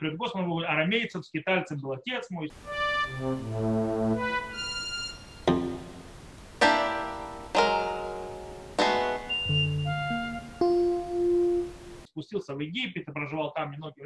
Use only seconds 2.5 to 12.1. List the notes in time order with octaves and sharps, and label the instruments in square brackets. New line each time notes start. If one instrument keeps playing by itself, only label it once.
[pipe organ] D5
C3
A2
B4
F6
[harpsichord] F2
[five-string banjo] A#3 D4 E4 G4 D5
F#3 G#3 A#4
G#3 A3 B3 F#4
[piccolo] F7
[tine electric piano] F#2 D3
[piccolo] F5
[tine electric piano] A#3
[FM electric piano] F4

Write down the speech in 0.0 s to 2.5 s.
пред Господом, арамейцев, скитальцем был отец мой,